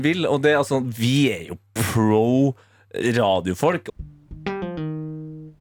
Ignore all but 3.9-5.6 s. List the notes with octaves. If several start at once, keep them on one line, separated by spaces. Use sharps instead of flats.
D3
D#3
G3
F3
D#3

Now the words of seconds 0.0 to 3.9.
vil, og det er altså Vi er jo pro radiofolk,